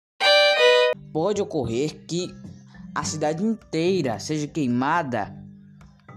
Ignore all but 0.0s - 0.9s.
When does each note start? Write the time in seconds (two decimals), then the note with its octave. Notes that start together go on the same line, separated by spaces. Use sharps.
0.21 D5 G5
0.56 B4 D#5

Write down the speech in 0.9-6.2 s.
pode ocorrer que a cidade inteira seja queimada